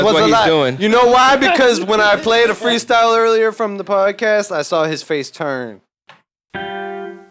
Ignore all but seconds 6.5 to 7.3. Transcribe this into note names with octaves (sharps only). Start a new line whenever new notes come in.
G3 F4 G4 G5